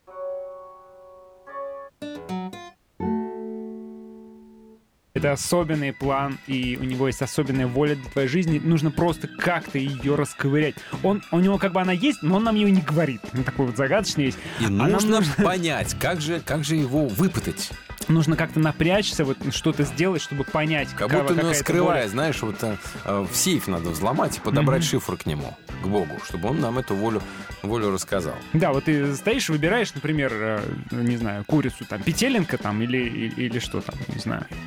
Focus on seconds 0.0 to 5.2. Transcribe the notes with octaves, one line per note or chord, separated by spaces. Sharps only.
F#3 G3 F#5
C#4 G#4 D5 C#6
D4
E2
F#3
F4
A3 F#4 A4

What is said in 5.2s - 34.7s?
Это особенный план, и у него есть особенная воля для твоей жизни. Нужно просто как-то ее расковырять. Он, у него как бы она есть, но он нам ее не говорит. Ну, такой вот загадочный есть. И А нужно понять, как же, как же его выпытать. Нужно как-то напрячься, вот что-то сделать, чтобы понять, Как какова будто какая-то скрывает, воля. знаешь, вот э, в сейф надо взломать и подобрать Мгм. шифр к нему, к Богу, чтобы он нам эту волю, волю рассказал. Да, вот ты стоишь, выбираешь, например, э, не знаю, курицу, там, петелинка там, или, или, или что там, не знаю.